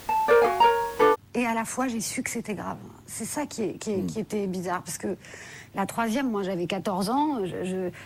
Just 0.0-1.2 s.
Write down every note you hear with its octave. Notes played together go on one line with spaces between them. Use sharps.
A5
A#4 C5 D5
F#4 G#4 F5 G#5
A#4 C#5 A#5
D4 F4 A4 B4